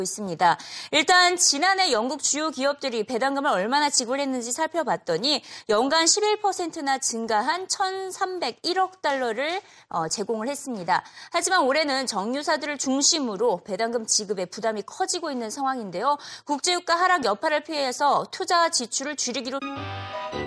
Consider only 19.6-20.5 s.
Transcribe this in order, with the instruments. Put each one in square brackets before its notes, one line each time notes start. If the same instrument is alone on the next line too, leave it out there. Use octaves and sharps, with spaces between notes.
[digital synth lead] C#4 [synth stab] D#6
[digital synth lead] G2 [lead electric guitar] B3 G4 [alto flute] D5
[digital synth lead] D#5 [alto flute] B5
[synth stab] D2 B6 [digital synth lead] G2 [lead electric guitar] B3 C4 [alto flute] B4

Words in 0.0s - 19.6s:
있습니다. 일단 지난해 영국 주요 기업들이 배당금을 얼마나 지불했는지 살펴봤더니 연간 11%나 증가한 1,301억 달러를 어, 제공을 했습니다. 하지만 올해는 정유사들을 중심으로 배당금 지급에 부담이 커지고 있는 상황인데요. 국제유가 하락 여파를 피해서 투자와 지출을 줄이기로